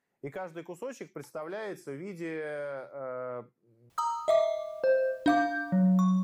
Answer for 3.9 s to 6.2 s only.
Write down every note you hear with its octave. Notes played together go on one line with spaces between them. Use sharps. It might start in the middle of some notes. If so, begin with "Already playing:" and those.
A#5 D#6 E6
D#5 E5 D6
C5
D4 F5 D6 G6
F#3
C#6